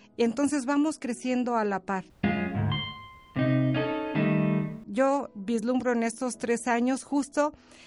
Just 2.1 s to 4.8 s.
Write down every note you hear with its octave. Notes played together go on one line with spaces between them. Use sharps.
F#2 G#3 C#4 F4
D2 G#2
C6
C3 D#4
C#4 D#4 A4
D#3 G3 A3 D#4